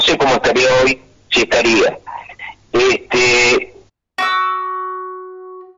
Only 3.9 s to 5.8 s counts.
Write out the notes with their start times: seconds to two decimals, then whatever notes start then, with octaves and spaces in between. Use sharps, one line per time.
4.18 F#4 D6 E6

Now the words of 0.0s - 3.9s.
sé cómo estaría hoy, si estaría. Este,